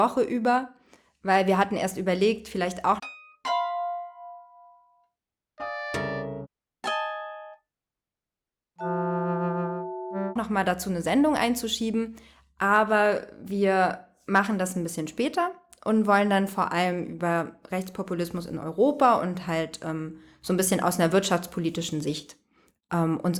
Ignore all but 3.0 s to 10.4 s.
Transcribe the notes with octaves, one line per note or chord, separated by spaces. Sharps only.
D#6
F5 B5 C6
D5 F5 G#5 D#6
C2 C#3 A4 A#4 E5
D#5 G#5 A5
F3 F#4 E5 A5
G3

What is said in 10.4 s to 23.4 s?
noch mal dazu eine Sendung einzuschieben, aber wir machen das ein bisschen später und wollen dann vor allem über Rechtspopulismus in Europa und halt ähm, so ein bisschen aus einer wirtschaftspolitischen Sicht ähm, uns